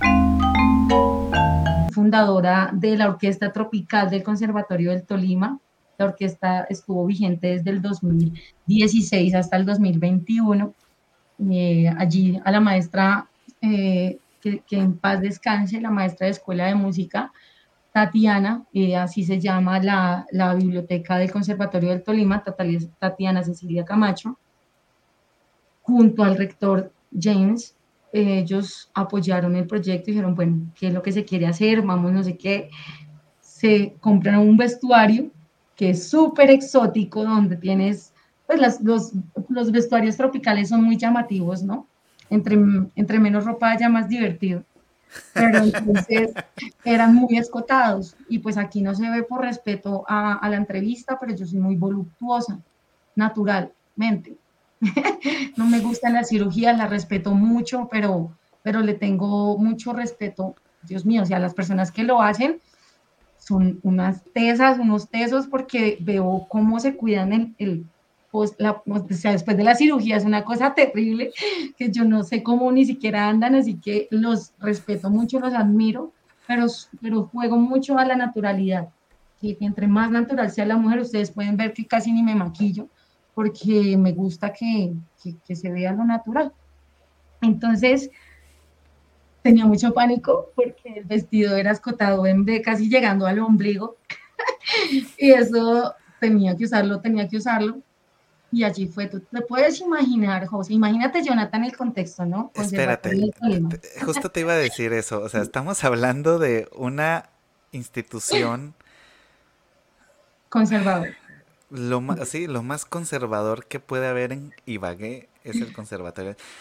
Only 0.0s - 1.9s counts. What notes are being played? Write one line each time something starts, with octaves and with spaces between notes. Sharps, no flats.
D#2 G#3 C4 F5
G5 D#6
A3 C4
A#4 C#5 F#5 G#5 B5
E2 D#3 F5 A5
E3 G#5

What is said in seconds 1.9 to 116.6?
fundadora de la Orquesta Tropical del Conservatorio del Tolima. La orquesta estuvo vigente desde el 2016 hasta el 2021. Eh, allí a la maestra, eh, que, que en paz descanse, la maestra de Escuela de Música, Tatiana, eh, así se llama la, la, biblioteca del Conservatorio del Tolima, Tatiana Cecilia Camacho, junto al rector James, ellos apoyaron el proyecto y dijeron, bueno, ¿qué es lo que se quiere hacer? Vamos, no sé qué. Se compran un vestuario que es súper exótico, donde tienes, pues las, los, los vestuarios tropicales son muy llamativos, ¿no? Entre, entre menos ropa haya, más divertido pero entonces eran muy escotados y pues aquí no se ve por respeto a, la entrevista, pero yo soy muy voluptuosa, naturalmente. no me gustan las cirugías, las respeto mucho, pero, pero le tengo mucho respeto, Dios mío, o sea, las personas que lo hacen son unas tesas, unos tesos, porque veo cómo se cuidan el, pues, la, después de la cirugía es una cosa terrible que yo no sé cómo ni siquiera andan, así que los respeto mucho, los admiro, pero, pero juego mucho a la naturalidad. Que entre más natural sea la mujer, ustedes pueden ver que casi ni me maquillo, porque me gusta que, que, que se vea lo natural. Entonces, tenía mucho pánico porque el vestido era escotado en B, casi llegando al ombligo. y eso tenía que usarlo, tenía que usarlo. Y allí fue, tú te puedes imaginar, José, imagínate Jonathan el contexto, ¿no? Espérate, justo te iba a decir eso, o sea, estamos hablando de una institución conservador. Lo más, sí, lo más conservador que puede haber en Ibagué es el conservatorio.